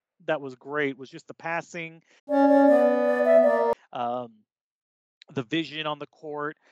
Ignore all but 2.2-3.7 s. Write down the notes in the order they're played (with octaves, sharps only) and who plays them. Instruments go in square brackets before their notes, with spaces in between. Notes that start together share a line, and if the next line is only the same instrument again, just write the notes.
[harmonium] C#4 [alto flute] D5
[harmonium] C#4 [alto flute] D5
[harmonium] B3 [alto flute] D5
[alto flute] D5
E5
[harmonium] A#3 [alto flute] D5